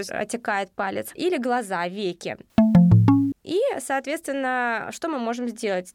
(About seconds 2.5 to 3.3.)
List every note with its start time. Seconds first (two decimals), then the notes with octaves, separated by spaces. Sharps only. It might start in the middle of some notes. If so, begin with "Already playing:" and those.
2.58 A3
2.75 F3
2.91 A2
3.08 C#4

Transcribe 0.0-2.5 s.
есть отекает палец, или глаза, веки реке.